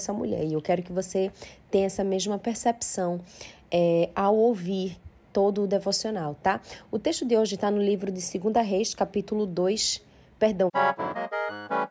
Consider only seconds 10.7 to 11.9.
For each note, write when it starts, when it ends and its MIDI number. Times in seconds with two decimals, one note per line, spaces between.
10.75 10.90 49
10.75 10.90 54
10.75 10.90 55
10.75 10.90 61
10.75 10.90 73
10.75 10.90 83
10.98 11.12 41
10.98 11.12 44
10.98 11.12 50
10.98 11.12 54
10.98 11.12 64
11.15 11.25 54
11.15 11.25 56
11.15 11.25 58
11.15 11.25 75
11.32 11.49 68
11.32 11.49 70
11.32 11.49 75
11.49 11.66 44
11.49 11.66 90
11.70 11.84 52
11.70 11.84 55
11.70 11.84 57
11.70 11.84 61
11.70 11.84 71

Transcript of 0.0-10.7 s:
essa mulher. E eu quero que você tenha essa mesma percepção é, ao ouvir todo o devocional, tá? O texto de hoje está no livro de 2 Reis, capítulo 2, perdão,